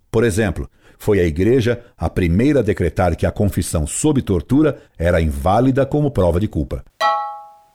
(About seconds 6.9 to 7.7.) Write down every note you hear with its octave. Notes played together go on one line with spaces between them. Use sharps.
E5 G#5 C#6 E6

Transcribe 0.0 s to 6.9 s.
Por exemplo, foi a Igreja a primeira a decretar que a confissão sob tortura era inválida como prova de culpa.